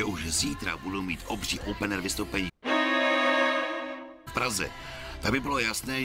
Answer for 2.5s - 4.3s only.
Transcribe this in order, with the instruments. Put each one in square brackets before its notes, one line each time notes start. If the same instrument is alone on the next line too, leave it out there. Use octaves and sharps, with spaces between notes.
[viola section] C4 D#4 E4 C#5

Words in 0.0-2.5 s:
už zítra budu mít obří open air vystoupení